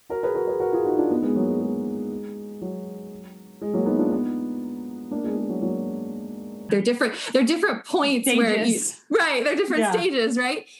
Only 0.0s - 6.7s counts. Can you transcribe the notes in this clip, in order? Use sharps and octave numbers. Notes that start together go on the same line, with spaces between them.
F#4 A#4
G#4 B4
F#4 A#4
G#4 B4
F#4 A#4
F4 G#4
D#4 F#4
D4 F4
B3 D#4
G#3 B3
F#3 A#3
G#3
G#3
F#3
G#3
F#3 A#3
B3 D#4
D4 F4
B3 D#4
A#3 D4
G#3 B3
G#3
F#3
F#3 A#3